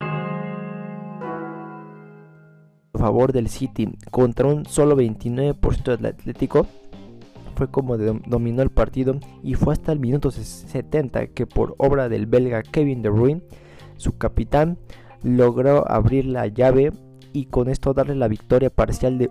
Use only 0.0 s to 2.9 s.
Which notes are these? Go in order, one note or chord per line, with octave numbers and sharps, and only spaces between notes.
D#3 F#3 G#3 C5
E4 F#4 B4 F6